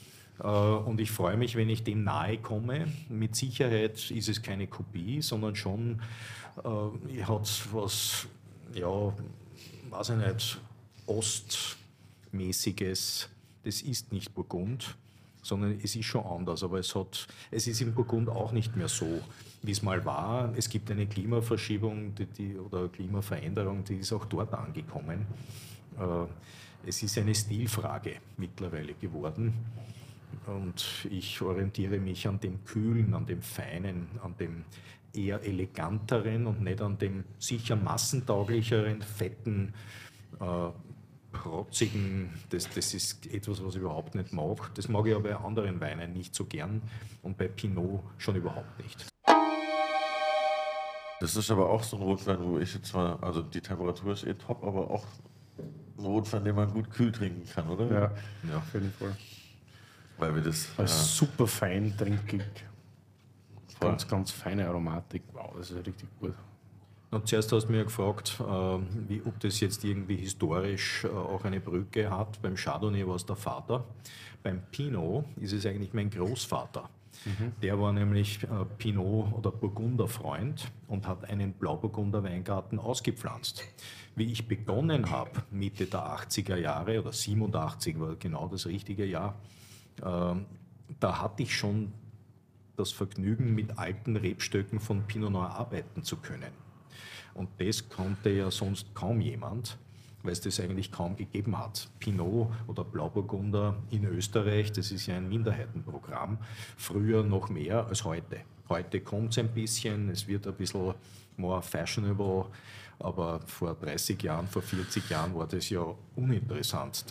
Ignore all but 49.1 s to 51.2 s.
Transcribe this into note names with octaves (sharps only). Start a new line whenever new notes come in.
D#4 E4 G#4 D#5 G5 C#6